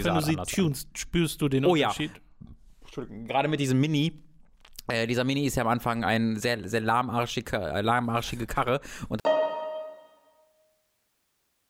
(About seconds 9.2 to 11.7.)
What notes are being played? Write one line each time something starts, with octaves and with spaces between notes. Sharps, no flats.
D#5 A#5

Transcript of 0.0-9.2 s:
wenn du sie tunst, spürst du den oh, Unterschied. Ja. Gerade mit diesem Mini äh, dieser Mini ist ja am Anfang ein sehr, sehr lahmarschige, äh, lahmarschige Karre und